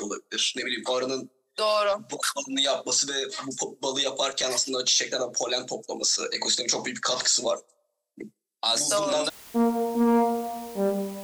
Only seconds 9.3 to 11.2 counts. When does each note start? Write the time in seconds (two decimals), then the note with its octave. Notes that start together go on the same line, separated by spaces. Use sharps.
9.55 A#3
9.96 A#3
10.76 G3